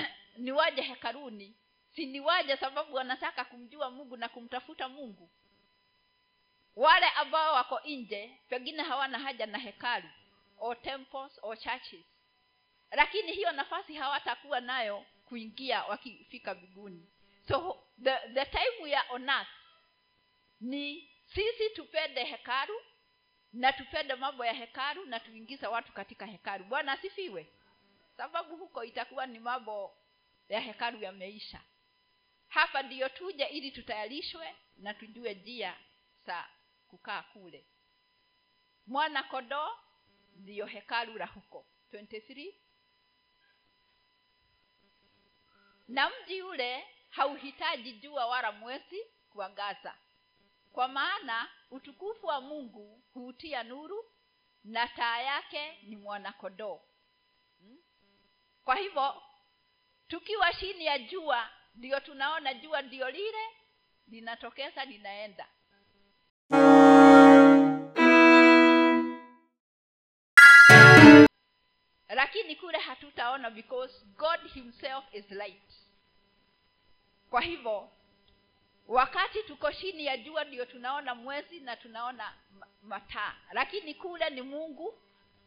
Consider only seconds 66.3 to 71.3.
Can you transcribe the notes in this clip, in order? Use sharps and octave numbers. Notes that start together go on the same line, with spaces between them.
D#3 C#4
B3 E4
F6 G#6 B6
B2 D3 F#4
D4 D#4 A4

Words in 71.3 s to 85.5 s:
Lakini kule hatutaona because god himself is light. Kwa hivyo wakati tuko chini ya jua ndio tunaona mwezi na tunaona mataa. Lakini kule ni mungu